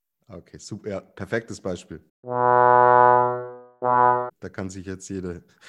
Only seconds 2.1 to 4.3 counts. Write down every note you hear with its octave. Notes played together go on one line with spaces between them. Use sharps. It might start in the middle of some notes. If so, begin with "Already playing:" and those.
B2
B2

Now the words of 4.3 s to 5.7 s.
Da kann sich jetzt jeder,